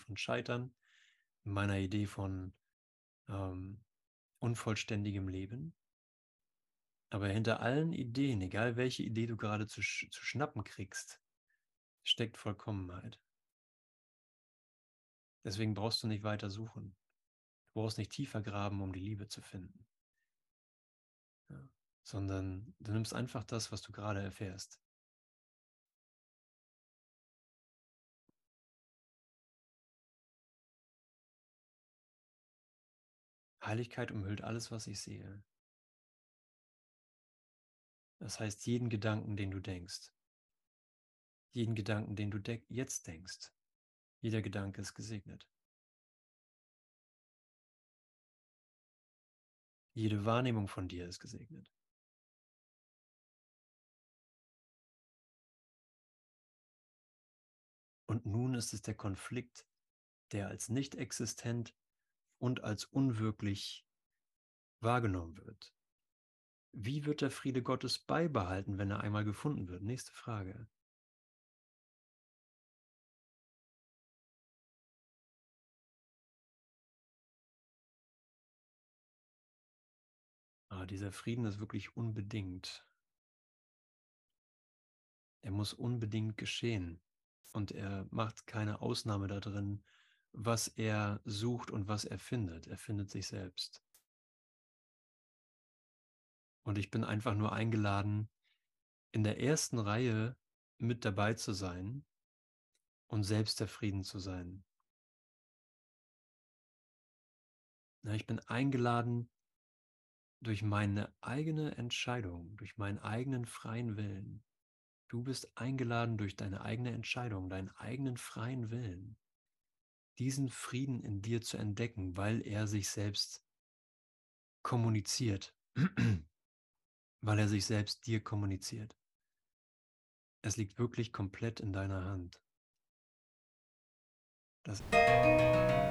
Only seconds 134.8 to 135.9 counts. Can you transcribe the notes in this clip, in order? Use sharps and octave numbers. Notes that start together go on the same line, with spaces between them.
A#3 D#5
B2
D#4
B2
F#3
C#3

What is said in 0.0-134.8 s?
von Scheitern, in meiner Idee von ähm, unvollständigem Leben. Aber hinter allen Ideen, egal welche Idee du gerade zu, zu schnappen kriegst, steckt Vollkommenheit. Deswegen brauchst du nicht weiter suchen. Du brauchst nicht tiefer graben, um die Liebe zu finden. Ja sondern du nimmst einfach das, was du gerade erfährst. Heiligkeit umhüllt alles, was ich sehe. Das heißt, jeden Gedanken, den du denkst, jeden Gedanken, den du de jetzt denkst, jeder Gedanke ist gesegnet. Jede Wahrnehmung von dir ist gesegnet. Und nun ist es der Konflikt, der als nicht existent und als unwirklich wahrgenommen wird. Wie wird der Friede Gottes beibehalten, wenn er einmal gefunden wird? Nächste Frage. Ah, dieser Frieden ist wirklich unbedingt. Er muss unbedingt geschehen. Und er macht keine Ausnahme da drin, was er sucht und was er findet. Er findet sich selbst. Und ich bin einfach nur eingeladen, in der ersten Reihe mit dabei zu sein und selbst der Frieden zu sein. ich bin eingeladen durch meine eigene Entscheidung, durch meinen eigenen freien Willen, Du bist eingeladen durch deine eigene Entscheidung, deinen eigenen freien Willen, diesen Frieden in dir zu entdecken, weil er sich selbst kommuniziert, weil er sich selbst dir kommuniziert. Es liegt wirklich komplett in deiner Hand, dass